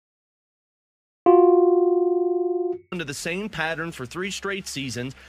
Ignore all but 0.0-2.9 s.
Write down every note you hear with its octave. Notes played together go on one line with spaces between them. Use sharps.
F4 F#4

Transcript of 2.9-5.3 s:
into the same pattern for three straight seasons.